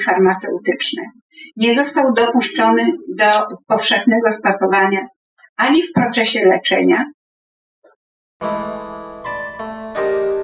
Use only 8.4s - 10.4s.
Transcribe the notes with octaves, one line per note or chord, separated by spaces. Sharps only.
E3 G#3 A3 E4
D5 A5 B5 C6
A3
D4 D#4 G4 G#4 A#4 C5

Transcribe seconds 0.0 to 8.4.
farmaceutyczne. Nie został dopuszczony do powszechnego stosowania ani w procesie leczenia,